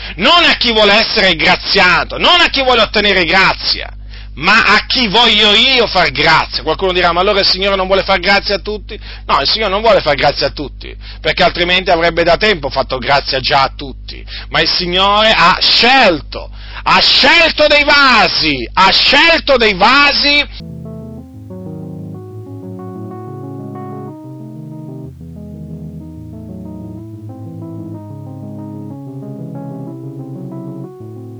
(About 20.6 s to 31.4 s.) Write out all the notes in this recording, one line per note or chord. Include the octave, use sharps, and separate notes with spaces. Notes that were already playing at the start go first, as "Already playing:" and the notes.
Already playing: E2 E3 A3
C3
A3
E2
C4
G#2
F#3
D#3
C4
G#2
F#4
A2
C#4
F#3
F#4
A2
F#4
C#3
C#4
G#3
F#4
C#3
D#4
C3
A3
D#3
D#4
C3
E2
E2
G#3
D#3
E2
E2
D#4
A2
A3
F#3
D#4
A2
E4
G#2
C4
E3
E4
G#2
D#4
C#3
C4
G#3
D#4
C#3
C#4
C3
G#3
E3
C#4
C3
E4
C#3
C4
F#3
E4
C#3
F#4
A2
C4